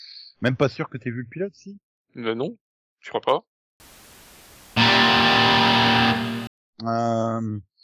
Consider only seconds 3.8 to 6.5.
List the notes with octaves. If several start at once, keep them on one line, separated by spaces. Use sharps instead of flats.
A#2 G3